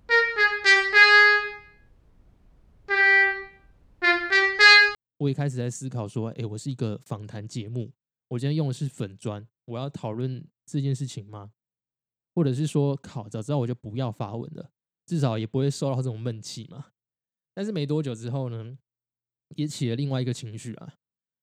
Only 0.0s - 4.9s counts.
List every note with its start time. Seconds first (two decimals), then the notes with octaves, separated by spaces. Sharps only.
0.10 A#4
0.37 G#4
0.65 G4
0.94 G#4
2.90 G4
4.03 F4
4.31 G4
4.59 G#4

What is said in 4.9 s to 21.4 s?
我一开始在思考说，哎，我是一个访谈节目，我今天用的是粉砖，我要讨论这件事情吗？或者是说，靠，早知道我就不要发文了，至少也不会受到这种闷气嘛。但是没多久之后呢，也起了另外一个情绪啊，